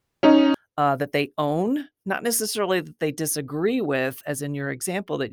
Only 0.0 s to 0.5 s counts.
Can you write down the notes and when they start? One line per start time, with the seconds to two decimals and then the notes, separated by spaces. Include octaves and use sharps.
0.23 C#4 D#4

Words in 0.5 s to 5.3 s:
uh, that they own not necessarily that they disagree with as in your example that